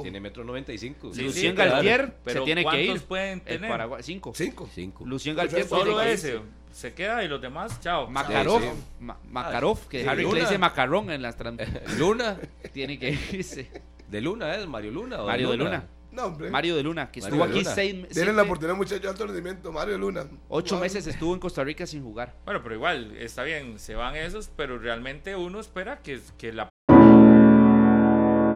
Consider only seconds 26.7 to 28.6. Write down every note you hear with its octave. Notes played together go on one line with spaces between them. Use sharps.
E2 B2 A3 C#4 B5